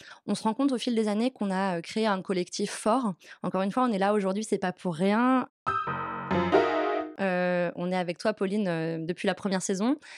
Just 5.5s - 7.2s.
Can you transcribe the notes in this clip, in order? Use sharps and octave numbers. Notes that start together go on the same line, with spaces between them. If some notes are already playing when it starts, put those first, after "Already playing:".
D#6 E6 G6
F#1
F#2 F3
D#4 F4 F#4 G#4 A#4 E5